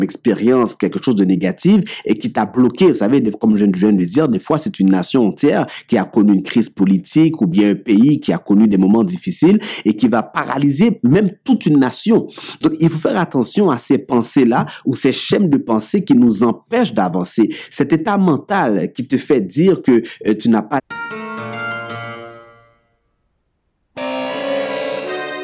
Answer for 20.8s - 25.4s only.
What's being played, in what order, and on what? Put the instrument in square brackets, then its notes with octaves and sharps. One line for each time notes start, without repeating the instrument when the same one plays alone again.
[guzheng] A#4
A3
A#2
F5
C6
A#2
[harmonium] C4 A#5 [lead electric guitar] C5 D5
[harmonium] D3 [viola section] C#4 C#5 B5
[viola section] F#4 C5 D#5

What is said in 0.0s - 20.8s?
expérience, quelque chose de négatif et qui t'a bloqué. Vous savez, comme je viens de le dire, des fois c'est une nation entière qui a connu une crise politique ou bien un pays qui a connu des moments difficiles et qui va paralyser même toute une nation. Donc il faut faire attention à ces pensées-là ou ces schèmes de pensée qui nous empêchent d'avancer. Cet état mental qui te fait dire que tu n'as pas